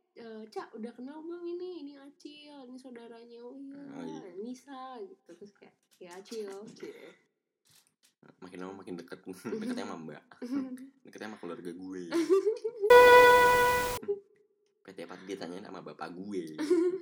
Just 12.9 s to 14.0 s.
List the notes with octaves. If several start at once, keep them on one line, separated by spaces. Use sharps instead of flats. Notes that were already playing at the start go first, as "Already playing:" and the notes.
Already playing: B4